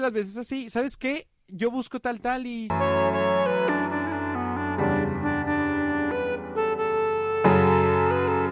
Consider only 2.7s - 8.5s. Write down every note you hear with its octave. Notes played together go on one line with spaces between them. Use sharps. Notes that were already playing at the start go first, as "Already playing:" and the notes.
Already playing: F#2 E3 A3 E4 A4
C#5
C#5
B4
D4
D4
E4
D4
B3
D4
E2 C#3 G3 D4
D4
D4
B4
A4
A4
F#2 C#3 F#3
B4
A4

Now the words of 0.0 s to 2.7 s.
de las veces así, ¿sabes qué? Yo busco tal tal y